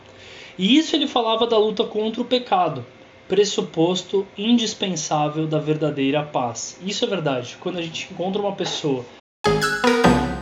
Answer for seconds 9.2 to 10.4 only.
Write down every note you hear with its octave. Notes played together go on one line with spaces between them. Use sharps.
G#1 G#4 G#5
E6 F#6 G#6
B3 A#4
C2 C#3 F3 B3 G6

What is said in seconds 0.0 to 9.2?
E isso ele falava da luta contra o pecado, pressuposto indispensável da verdadeira paz. Isso é verdade. Quando a gente encontra uma pessoa